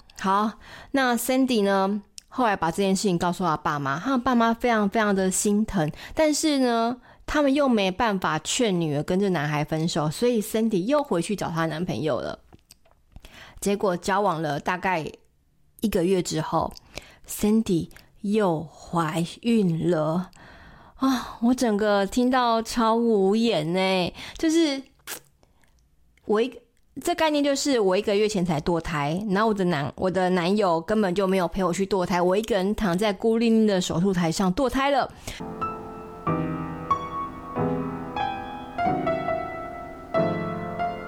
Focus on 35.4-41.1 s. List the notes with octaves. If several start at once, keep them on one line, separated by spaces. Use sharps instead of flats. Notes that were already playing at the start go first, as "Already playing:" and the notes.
Already playing: F2 C3 E3 A3
E6
E2 C3 D#3 D6
C#6
E2 C3 E3 G#3 B3
G#5
G5
F5
C#2 C3 D#3 F#3 F#5
E5
E5
G#1 G#2 F3 A3 E5
F5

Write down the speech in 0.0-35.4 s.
好，那 Sandy 呢？后来把这件事情告诉他爸妈，他爸妈非常非常的心疼，但是呢，他们又没办法劝女儿跟这男孩分手，所以 Sandy 又回去找她男朋友了。结果交往了大概一个月之后，Sandy 又怀孕了啊！我整个听到超无言呢，就是我一。这概念就是我一个月前才堕胎，然后我的男我的男友根本就没有陪我去堕胎，我一个人躺在孤零零的手术台上堕胎了。